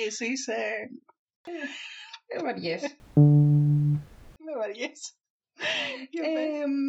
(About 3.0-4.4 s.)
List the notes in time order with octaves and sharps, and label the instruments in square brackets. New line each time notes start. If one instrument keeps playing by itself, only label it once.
[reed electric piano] D3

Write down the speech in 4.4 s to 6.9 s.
Με βαριές. Για Ε, πες.